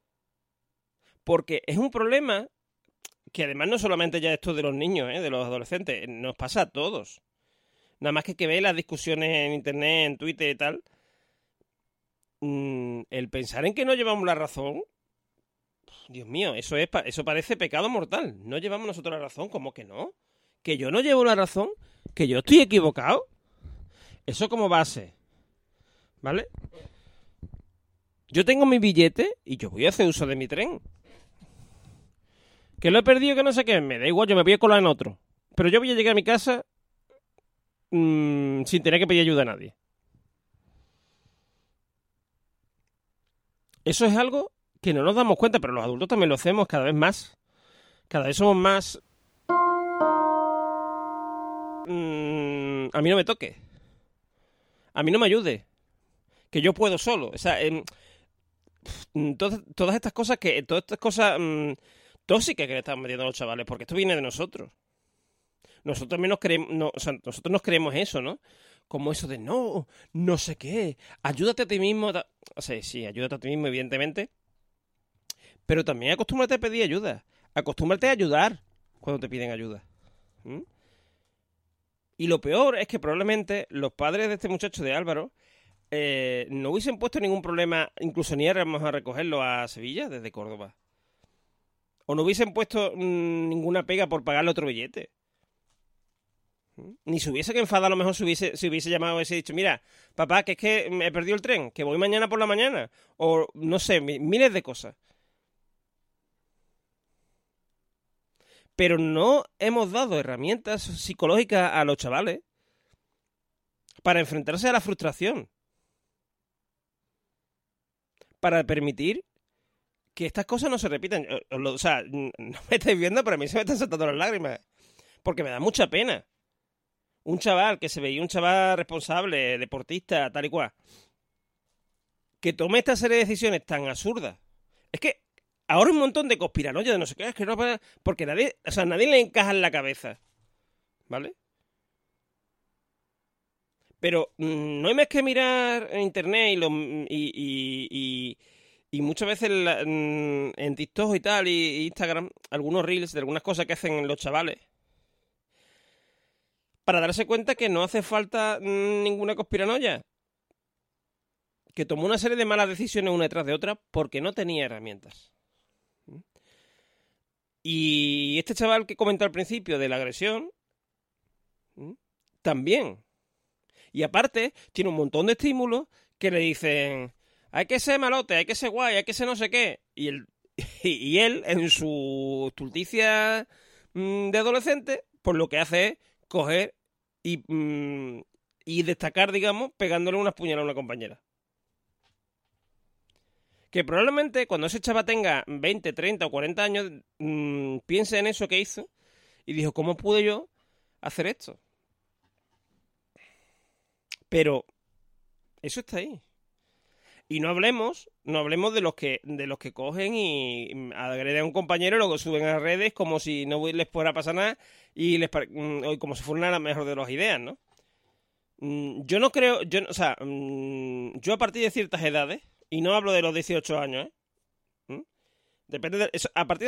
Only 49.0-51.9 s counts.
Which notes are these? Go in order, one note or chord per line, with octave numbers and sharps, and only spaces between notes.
F4
D#4